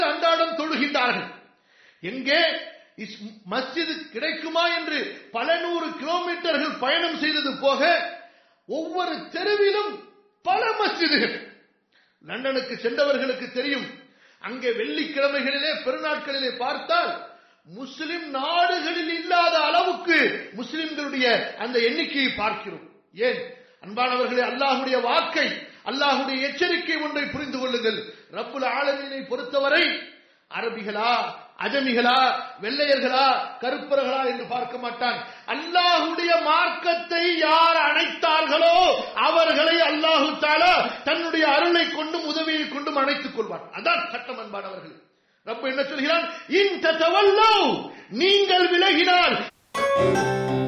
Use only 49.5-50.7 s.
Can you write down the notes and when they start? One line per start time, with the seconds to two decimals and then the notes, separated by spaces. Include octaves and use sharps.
49.75 B4 C#5 C#6
49.96 C2 G2 B2
50.15 C2 A4 G5
50.48 C2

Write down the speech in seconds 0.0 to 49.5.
அன்றாடம் தொழுகின்றார்கள். எங்கே? மஸ்ஜிது கிடைக்குமா என்று பல நூறு கிலோமீட்டர்கள் பயணம் செய்தது போக ஒவ்வொரு தெருவிலும் பல மஸ்ஜிதுகள். லண்டனுக்கு சென்றவர்களுக்கு தெரியும். அங்கே வெள்ளிக்கிழமைகளிலே பெருநாட்களிலே பார்த்தால் முஸ்லிம் நாடுகளில் இல்லாத அளவுக்கு முஸ்லிம்களுடைய அந்த எண்ணிக்கையை பார்க்கிறோம். ஏன்? அன்பானவர்களே அல்லாஹுடைய வாக்கை அல்லாஹுடைய எச்சரிக்கை ஒன்றை புரிந்து கொள்ளுங்கள். ரப்புல் ஆலமீனை பொறுத்தவரை அரபிகளா அஜமிகளா வெள்ளையர்களா கருப்பர்களா என்று பார்க்க மாட்டான். அல்லாஹுடைய மார்க்கத்தை யார் அணைத்தார்களோ அவர்களை அல்லாஹு தாலா தன்னுடைய அருளை கொண்டும் உதவியை கொண்டும் அணைத்துக் கொள்வான். அதான் சட்டம் அன்பானவர்கள் ரப்ப என்ன சொல்கிறான்? இந்த நீங்கள் விலகினால்